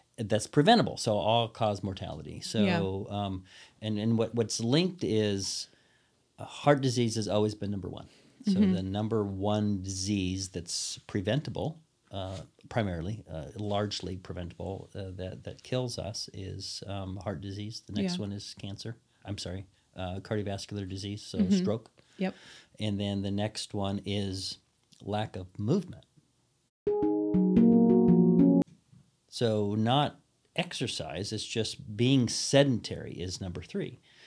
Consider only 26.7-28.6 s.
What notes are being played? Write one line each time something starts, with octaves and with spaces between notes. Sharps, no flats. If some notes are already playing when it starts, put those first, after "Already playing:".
G#4
D#4
F#3
A#3
B3
F#4
F3
C#4